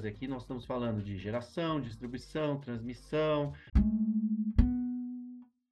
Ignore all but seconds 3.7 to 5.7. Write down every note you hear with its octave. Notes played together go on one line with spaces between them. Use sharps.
G#3 A3
B3